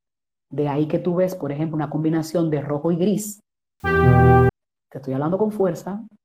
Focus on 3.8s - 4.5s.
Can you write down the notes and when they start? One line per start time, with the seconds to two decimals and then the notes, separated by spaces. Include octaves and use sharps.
3.83 E2 G4
4.02 B2
4.22 B2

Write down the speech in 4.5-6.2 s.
Te estoy hablando con fuerza,